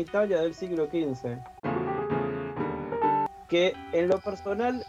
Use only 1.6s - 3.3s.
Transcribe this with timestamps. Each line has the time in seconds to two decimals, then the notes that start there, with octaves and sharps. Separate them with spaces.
1.63 E2 C#3 F3 A3 F4
1.76 F#4
1.87 G4
1.98 G#4
2.10 E2 C#3 F3 A3
2.56 E1 D#2 D3 G3
2.92 A#4
3.02 D3 G3 A4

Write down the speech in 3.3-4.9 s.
que en lo personal